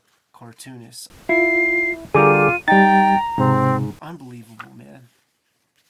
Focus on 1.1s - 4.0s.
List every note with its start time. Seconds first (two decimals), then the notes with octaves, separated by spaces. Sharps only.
1.29 E4 F4 C7
2.15 D3 G3 F4 G#4 A#4 D6 D#7
2.68 G3 D#4 G5 A#5 A6
3.38 G#2 C3 C4